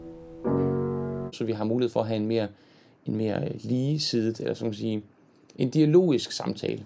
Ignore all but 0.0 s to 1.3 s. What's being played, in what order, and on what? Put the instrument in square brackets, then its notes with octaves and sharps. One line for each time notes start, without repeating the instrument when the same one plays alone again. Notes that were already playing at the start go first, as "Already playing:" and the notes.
Already playing: [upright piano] E2
F#2 C#3 F#3 A#3